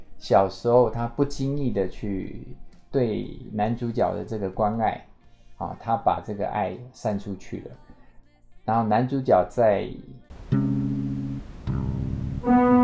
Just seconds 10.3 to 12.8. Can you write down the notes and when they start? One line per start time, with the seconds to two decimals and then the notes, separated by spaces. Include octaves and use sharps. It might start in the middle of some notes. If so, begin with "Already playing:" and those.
10.52 C3 G#3 C#4
11.67 D1 C2
12.47 B3